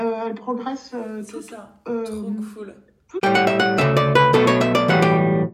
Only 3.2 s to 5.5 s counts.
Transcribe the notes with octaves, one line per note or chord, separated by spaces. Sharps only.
A2 G3 G5
F#5
E5
F#5
D2 C#3 A3 E5
D5
B4
B1 B2 A3 A4
C#5
E5
D5
B1 A2 E3 G3 F#5
G4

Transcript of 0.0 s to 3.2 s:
euh, elles progressent euh, C'est ça. euh, Trop cool.